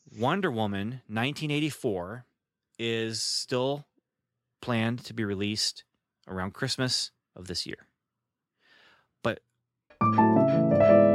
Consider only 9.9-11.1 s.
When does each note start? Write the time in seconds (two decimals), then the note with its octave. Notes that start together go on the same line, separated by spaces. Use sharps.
10.01 A2 D6
10.18 F#3 A3 E4 A5
10.36 C#3 E5
10.53 E3 A3
10.71 G#2 D5
10.80 E5
10.89 G#3 B3 E4 D5